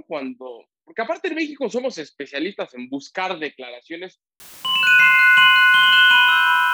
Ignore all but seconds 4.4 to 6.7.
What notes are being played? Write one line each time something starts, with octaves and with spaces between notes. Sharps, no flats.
C6 F#7
E7
F#6 D#7
C6 C7 E7
F#6
C6 D#7 F#7
F#6
C6 G7
F#7
F#6 E7 G7
B5 D#7 F#7
E6 G6
B5